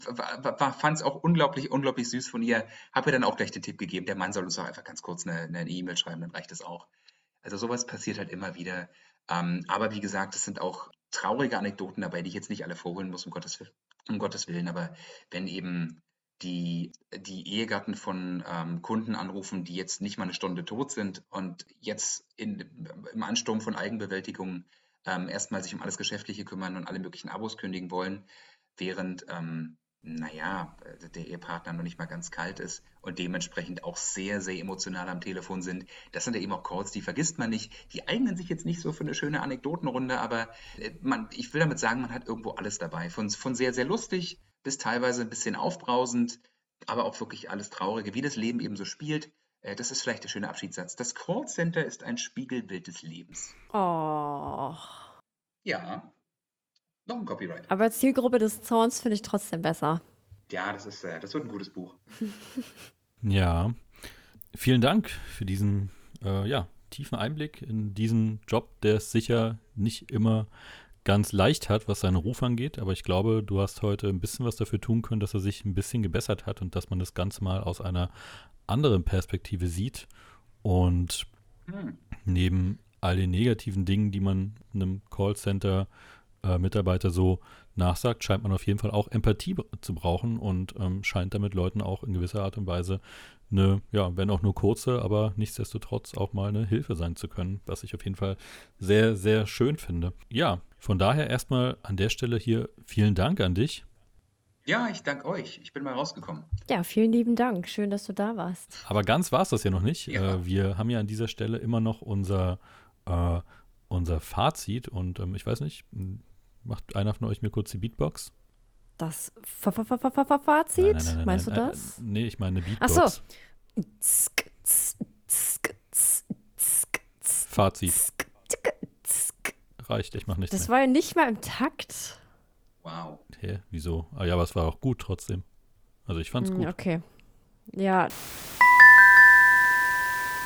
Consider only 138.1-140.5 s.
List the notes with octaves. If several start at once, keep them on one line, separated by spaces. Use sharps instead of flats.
B5 B6
A6
G6
A6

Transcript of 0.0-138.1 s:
fand es auch unglaublich, unglaublich süß von ihr. Habe ihr dann auch gleich den Tipp gegeben, der Mann soll uns doch einfach ganz kurz eine E-Mail schreiben, dann reicht es auch. Also sowas passiert halt immer wieder. Ähm, aber wie gesagt, es sind auch traurige Anekdoten dabei, die ich jetzt nicht alle vorholen muss, um Gottes Willen. Um Gottes Willen. Aber wenn eben die, die Ehegatten von ähm, Kunden anrufen, die jetzt nicht mal eine Stunde tot sind und jetzt in, im Ansturm von Eigenbewältigung ähm, erstmal sich um alles Geschäftliche kümmern und alle möglichen Abos kündigen wollen, während ähm, naja, der Ehepartner noch nicht mal ganz kalt ist und dementsprechend auch sehr, sehr emotional am Telefon sind. Das sind ja eben auch Calls, die vergisst man nicht. Die eignen sich jetzt nicht so für eine schöne Anekdotenrunde, aber äh, man, ich will damit sagen, man hat irgendwo alles dabei. Von, von sehr, sehr lustig bis teilweise ein bisschen aufbrausend, aber auch wirklich alles Traurige, wie das Leben eben so spielt. Äh, das ist vielleicht der schöne Abschiedssatz. Das Callcenter ist ein Spiegelbild des Lebens. Oh. Ja, noch ein Copyright. Aber Zielgruppe des Zorns finde ich trotzdem besser. Ja, das ist, äh, das wird ein gutes Buch. Ja, vielen Dank für diesen, äh, ja, tiefen Einblick in diesen Job, der es sicher nicht immer ganz leicht hat, was seinen Ruf angeht. Aber ich glaube, du hast heute ein bisschen was dafür tun können, dass er sich ein bisschen gebessert hat und dass man das Ganze mal aus einer anderen Perspektive sieht. Und Hm. neben all den negativen Dingen, die man einem Callcenter-Mitarbeiter so nachsagt, scheint man auf jeden Fall auch Empathie zu brauchen und ähm, scheint damit Leuten auch in gewisser Art und Weise eine, ja, wenn auch nur kurze, aber nichtsdestotrotz auch mal eine Hilfe sein zu können, was ich auf jeden Fall sehr, sehr schön finde. Ja, von daher erstmal an der Stelle hier vielen Dank an dich. Ja, ich danke euch. Ich bin mal rausgekommen. Ja, vielen lieben Dank. Schön, dass du da warst. Aber ganz war es das ja noch nicht. Ja. Äh, wir haben ja an dieser Stelle immer noch unser, äh, unser Fazit und ähm, ich weiß nicht, macht einer von euch mir kurz die Beatbox? Das Fa- Fa- Fa- Fa- Fa- Fa- Fazit? Meinst nein, du äh, das? Äh, nee, ich meine Ach Beatbox. so. Zsk, zsk, Fazit. Reicht, ich mach nichts Das mehr. war ja nicht mal im Takt. Wow. Hä, wieso? Ah ja, aber es war auch gut trotzdem. Also ich fand's Hm, gut. Okay. Ja,